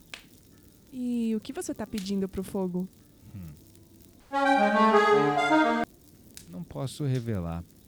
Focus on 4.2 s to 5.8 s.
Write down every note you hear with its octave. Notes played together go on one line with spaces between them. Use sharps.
C#4
G5
G#3
A3
G#4
D3
F5
D#4
A#3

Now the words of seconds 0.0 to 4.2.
E o que você está pedindo pro fogo? Hum.